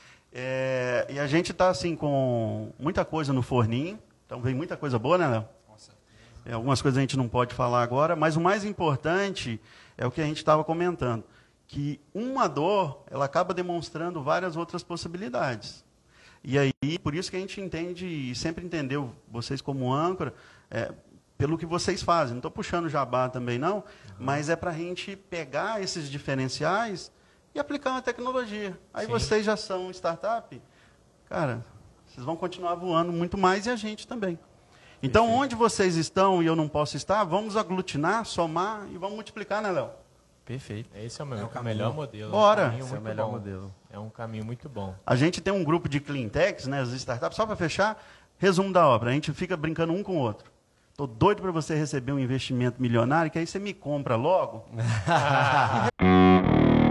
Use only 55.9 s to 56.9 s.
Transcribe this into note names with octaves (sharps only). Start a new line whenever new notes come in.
F#2
D#1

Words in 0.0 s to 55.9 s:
É, e a gente está, assim, com muita coisa no forninho. Então, vem muita coisa boa, né, Léo? É, algumas coisas a gente não pode falar agora, mas o mais importante é o que a gente estava comentando, que uma dor, ela acaba demonstrando várias outras possibilidades. E aí, por isso que a gente entende e sempre entendeu vocês como âncora, é, pelo que vocês fazem. Não estou puxando jabá também, não, uhum. mas é para a gente pegar esses diferenciais e aplicar uma tecnologia. Aí Sim. vocês já são startup, cara, vocês vão continuar voando muito mais e a gente também. Então, onde vocês estão e eu não posso estar, vamos aglutinar, somar e vamos multiplicar, né, Léo? Perfeito. Esse é o, meu, o melhor modelo. Bora. É um é o muito melhor bom. modelo. É um caminho muito bom. A gente tem um grupo de cleantechs, né, as startups, só para fechar, resumo da obra, a gente fica brincando um com o outro. Tô doido para você receber um investimento milionário, que aí você me compra logo e